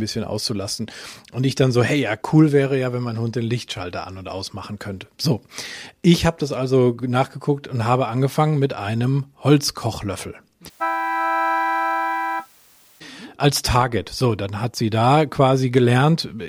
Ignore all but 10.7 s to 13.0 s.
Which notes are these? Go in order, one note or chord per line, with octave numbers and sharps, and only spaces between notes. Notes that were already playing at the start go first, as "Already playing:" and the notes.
E4 E5 G5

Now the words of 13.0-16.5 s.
als Target. So, dann hat sie da quasi gelernt,